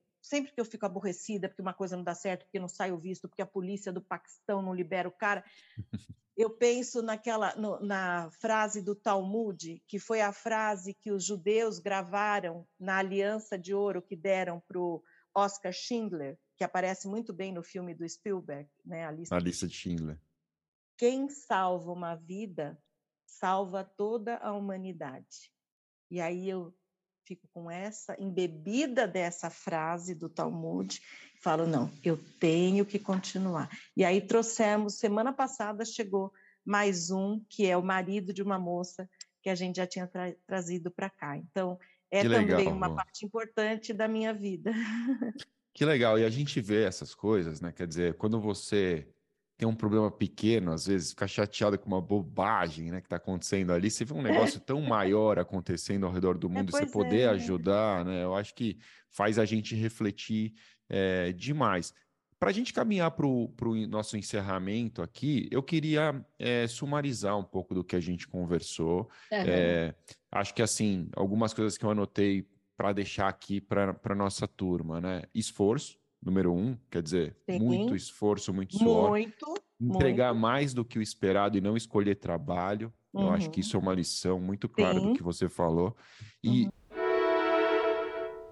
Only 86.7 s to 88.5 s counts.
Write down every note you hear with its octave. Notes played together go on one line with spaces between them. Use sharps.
E4 F#4 A4 A#4 E5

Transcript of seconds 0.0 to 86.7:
sempre que eu fico aborrecida porque uma coisa não dá certo, porque não sai o visto, porque a polícia do Paquistão não libera o cara, eu penso naquela no, na frase do Talmud, que foi a frase que os judeus gravaram na aliança de ouro que deram para o Oscar Schindler, que aparece muito bem no filme do Spielberg, né? A lista, a lista de Schindler. Quem salva uma vida salva toda a humanidade. E aí eu fico com essa embebida dessa frase do Talmud, falo não, eu tenho que continuar. E aí trouxemos semana passada chegou mais um que é o marido de uma moça que a gente já tinha tra trazido para cá. Então é que também legal, uma parte importante da minha vida. Que legal. E a gente vê essas coisas, né? Quer dizer, quando você tem um problema pequeno, às vezes fica chateado com uma bobagem, né, que está acontecendo ali. Você vê um negócio tão maior acontecendo ao redor do é, mundo é, e você poder é. ajudar, né? Eu acho que faz a gente refletir é, demais. Para a gente caminhar para o nosso encerramento aqui, eu queria é, sumarizar um pouco do que a gente conversou. Uhum. acho que assim, algumas coisas que eu anotei para deixar aqui para a nossa turma, né? Esforço, número um, quer dizer, Sim. muito esforço, muito suor. Muito. Entregar muito. mais do que o esperado e não escolher trabalho. Uhum. Eu acho que uhum. isso é uma lição muito clara Sim. do que você falou. E, uhum.